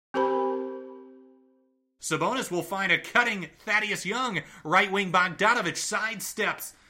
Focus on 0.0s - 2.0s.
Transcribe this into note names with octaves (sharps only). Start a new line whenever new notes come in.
C4 G4 A#4 C5 A5 B5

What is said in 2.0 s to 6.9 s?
Sabonis will find a cutting Thaddeus Young. Right wing Bogdanovich sidesteps.